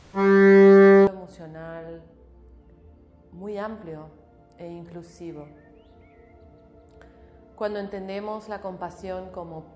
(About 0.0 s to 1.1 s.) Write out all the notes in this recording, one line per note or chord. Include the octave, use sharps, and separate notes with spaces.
G3